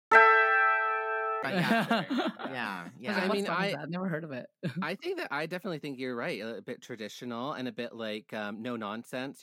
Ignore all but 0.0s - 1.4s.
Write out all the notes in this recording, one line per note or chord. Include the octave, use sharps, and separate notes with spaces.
A4 E5 G5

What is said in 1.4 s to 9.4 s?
yeah, Yeah. yeah, I, mean, mean, I- I've never heard of it. I think that I definitely think you're right. A bit traditional and a bit like um, no nonsense.